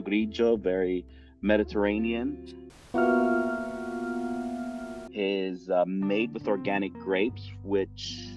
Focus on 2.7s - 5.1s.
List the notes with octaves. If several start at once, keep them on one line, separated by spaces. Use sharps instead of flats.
A#3 B3 F4 F#4 E5 F6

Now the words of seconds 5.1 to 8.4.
is uh, made with organic grapes, which